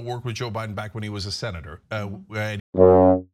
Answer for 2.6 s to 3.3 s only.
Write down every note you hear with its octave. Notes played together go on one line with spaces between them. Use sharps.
F#2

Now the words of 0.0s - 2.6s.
work with Joe Biden back when he was a senator, uh, and